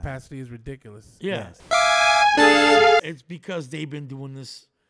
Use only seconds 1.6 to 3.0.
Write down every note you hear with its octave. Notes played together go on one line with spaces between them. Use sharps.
E5 F5 G#5 D6
D4 G#4 A4 F5 A5 A6